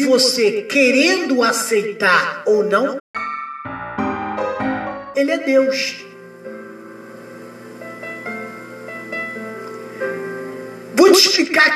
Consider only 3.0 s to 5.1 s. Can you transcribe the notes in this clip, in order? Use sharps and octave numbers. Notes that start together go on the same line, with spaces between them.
D6 E6 A6 A#6 C#7
A#1
E2 G#2 G3 G5 C6 D#6
G#4 B4 C5 D#5
A#1 G#2 C4 F#5 G5 A#6
C#5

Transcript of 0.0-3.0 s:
você querendo aceitar ou não,